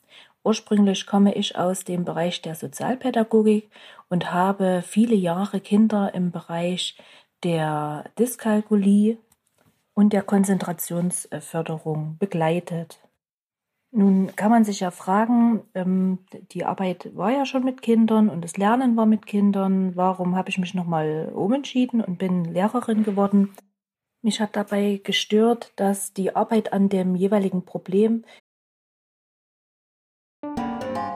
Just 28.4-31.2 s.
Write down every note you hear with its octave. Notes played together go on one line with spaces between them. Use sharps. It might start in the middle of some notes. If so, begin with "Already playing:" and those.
D4
D3 A#3 C#4 G5 B5
G2 C4 C5
G4 F5 G#5 C6